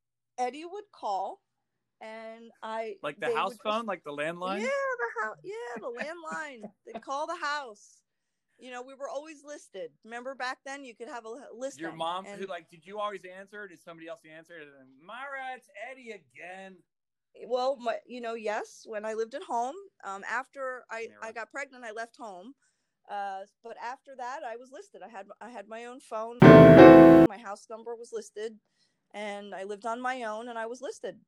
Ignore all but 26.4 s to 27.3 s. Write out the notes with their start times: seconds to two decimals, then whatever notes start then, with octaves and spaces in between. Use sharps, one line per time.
26.42 E2 C3 D#3 A3
26.77 E3 A3 C4 F#4 C5